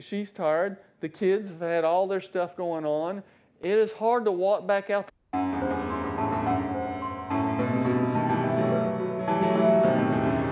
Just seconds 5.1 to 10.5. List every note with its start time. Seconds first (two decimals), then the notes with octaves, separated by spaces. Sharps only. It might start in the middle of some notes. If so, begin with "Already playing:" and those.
5.33 F#2 F#5
5.52 E2 G2
5.62 C5
5.71 E2
5.90 F#2 C6
6.04 E2 G2
6.18 F#2 A2 A5
6.28 F#2
6.32 E2 G2
6.46 F#2 F#5
6.74 C5
7.02 C6
7.30 F#2 A2 A5
7.59 B2 B4
7.72 C3
7.85 G2 B2 F#4
8.14 B2 D#3 A5
8.29 E3 G3
8.43 E3 G3 E5
8.57 F#3 A3
8.72 B4
9.00 F#4
9.19 F#3
9.28 E3 G3 A5
9.41 F#3 A3
9.55 E3 G3 E5
9.83 B2 D#3 C5
9.98 A2 C3
10.12 E2 G4
10.26 F#2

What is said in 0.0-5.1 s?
She's tired. The kids have had all their stuff going on. It is hard to walk back out